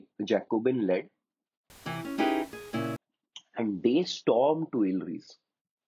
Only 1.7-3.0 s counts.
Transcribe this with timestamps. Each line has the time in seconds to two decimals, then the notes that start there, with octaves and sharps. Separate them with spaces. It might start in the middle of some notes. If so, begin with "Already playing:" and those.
1.86 C3 E3
2.05 C#4
2.18 C#4 D#4 E4 G4 G#4 B4
2.53 G#4
2.73 A#2 C#3 E4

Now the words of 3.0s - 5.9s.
and they storm Tuileries